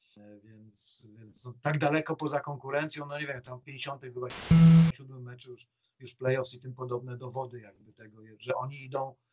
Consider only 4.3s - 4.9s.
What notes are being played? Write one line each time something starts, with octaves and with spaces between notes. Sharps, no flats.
E3